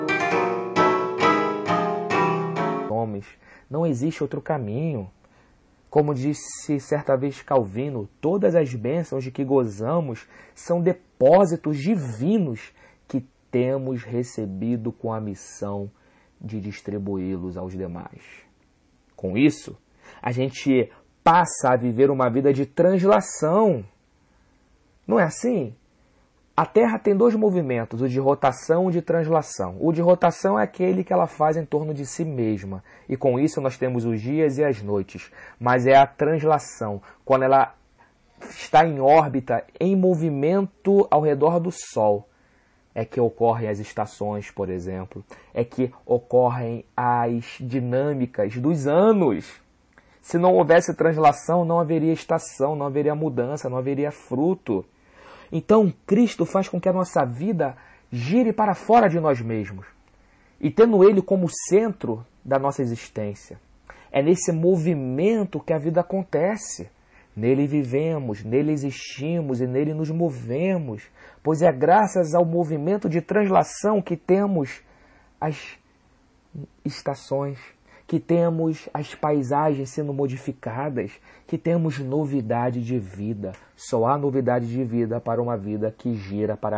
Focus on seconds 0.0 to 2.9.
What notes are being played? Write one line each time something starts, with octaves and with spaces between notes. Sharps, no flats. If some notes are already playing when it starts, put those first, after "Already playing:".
Already playing: C3 D#3 F#3 A4
G4
F4
A#2 F#3 B3
B2 F#3 A3 E4
C3 D#3 G#3 B3 E4
C3 F3 G#3
C3 E3 G3 F#4
C#3 F#3 A3